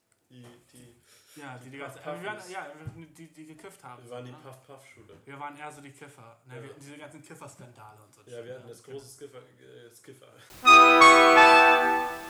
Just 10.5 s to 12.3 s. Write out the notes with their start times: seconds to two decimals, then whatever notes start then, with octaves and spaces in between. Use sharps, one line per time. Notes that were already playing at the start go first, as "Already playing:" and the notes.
10.66 B3 E4 G4 D#6
11.01 C#6
11.36 A5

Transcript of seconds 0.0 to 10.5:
Die, die, Ja, die, die, Die ganze, Puff- wir waren, ja, die, die gekifft haben. wir waren die ne? Puff-Puff-Schule. Wir waren eher so die Kiffer. Ne? Ja. Wir, diese ganzen Kiffer-Skandale und so. Ja, wir hatten ne? das große Skiffer, äh, Skiffer,